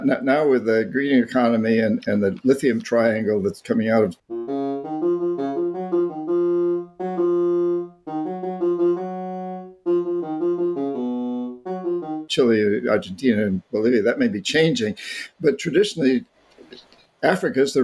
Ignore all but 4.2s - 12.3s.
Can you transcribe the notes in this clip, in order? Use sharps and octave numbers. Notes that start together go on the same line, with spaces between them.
A#2
C#3
D#3
F3
F3
C#3
F3
F#3
F3
D#3
F3
F#3
F3
D#3
F#3
F#3
F3
F3
F#3
F3
F3
D#3
F3
F3
C#3
B2
F#3
F3
D#3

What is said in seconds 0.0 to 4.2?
not now with the green economy and, and the lithium triangle that's coming out of